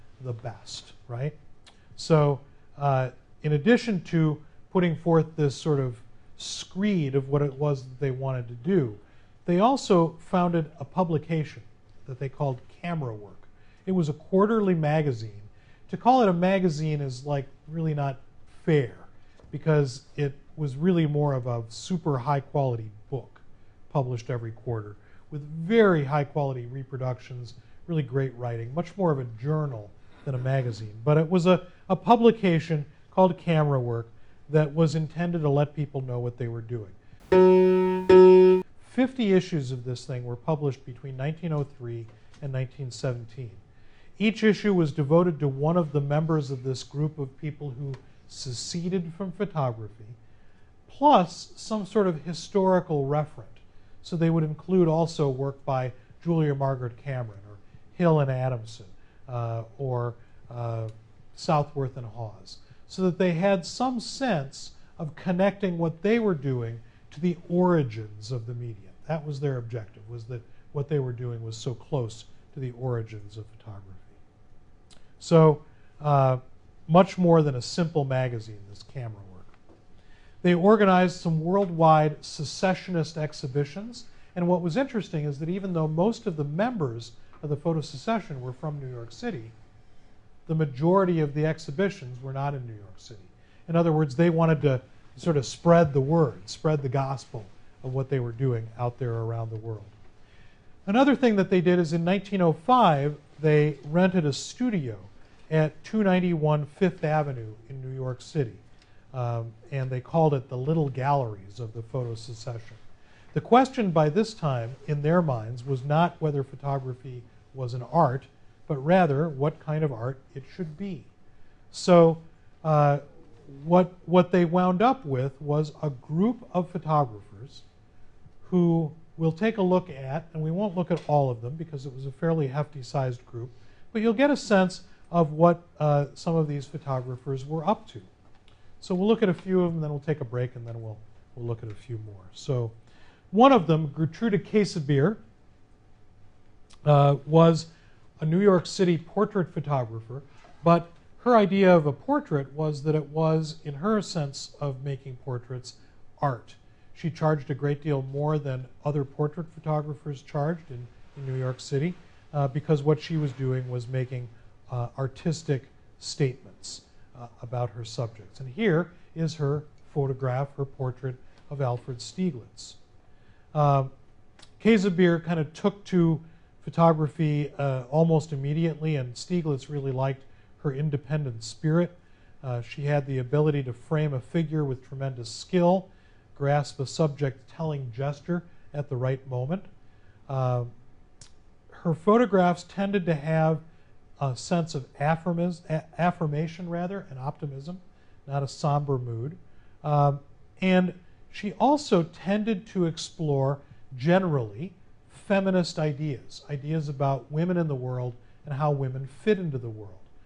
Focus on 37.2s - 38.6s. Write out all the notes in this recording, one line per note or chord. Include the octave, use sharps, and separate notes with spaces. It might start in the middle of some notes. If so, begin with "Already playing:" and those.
F#3
F#3